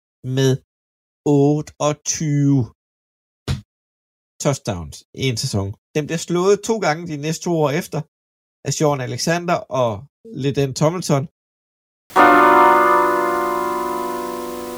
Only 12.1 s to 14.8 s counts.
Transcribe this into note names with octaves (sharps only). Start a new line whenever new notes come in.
F#3 B3 D4 F4